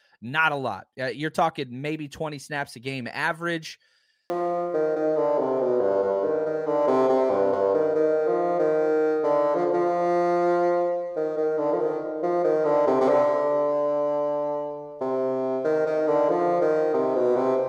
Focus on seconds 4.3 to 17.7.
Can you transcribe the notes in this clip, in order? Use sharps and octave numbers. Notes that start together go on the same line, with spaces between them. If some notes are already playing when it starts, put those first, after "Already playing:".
Already playing: F3
D#3
D#3
D3
C3
B2
G2
G2
D#3
D#3
D3
C3
C3
G2
G2
D#3
D#3
F3
D#3
D3
F3
F3
D#3
D#3
D3
F3
D#3
F3
D#3
D3
C3
C3
D3
C3
D#3
D#3
D3
F3
D#3
C3
B2
C3